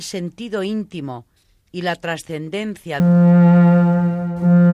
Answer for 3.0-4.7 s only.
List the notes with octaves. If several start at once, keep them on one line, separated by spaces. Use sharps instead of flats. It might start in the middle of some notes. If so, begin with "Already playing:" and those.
Already playing: F3
F3